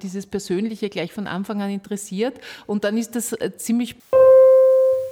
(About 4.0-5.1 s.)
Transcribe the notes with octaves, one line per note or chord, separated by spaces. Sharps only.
C5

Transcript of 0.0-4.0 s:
dieses Persönliche gleich von Anfang an interessiert. Und dann ist das äh, ziemlich